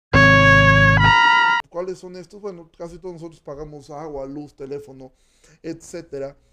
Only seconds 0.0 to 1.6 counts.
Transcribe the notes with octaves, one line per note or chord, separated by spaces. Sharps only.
G#1 C3 C4 C#5 G#6
A#5 B5 F6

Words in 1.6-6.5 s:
¿Cuáles son estos? Bueno, casi todos nosotros pagamos agua, luz, teléfono, etcétera.